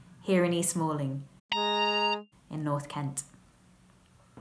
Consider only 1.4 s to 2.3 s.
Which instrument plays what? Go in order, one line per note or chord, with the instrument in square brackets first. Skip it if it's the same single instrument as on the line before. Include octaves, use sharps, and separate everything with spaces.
[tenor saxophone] G#3 [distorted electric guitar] A#5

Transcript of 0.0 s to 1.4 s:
here in East Malling